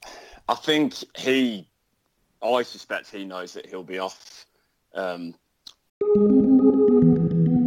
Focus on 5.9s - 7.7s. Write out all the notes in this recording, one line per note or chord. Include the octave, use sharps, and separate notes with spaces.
G#4
G#3
C4
C4
G#4
G#4
B3
E3
E3
E3
B3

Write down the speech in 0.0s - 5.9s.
I think he, I suspect he knows that he'll be off um,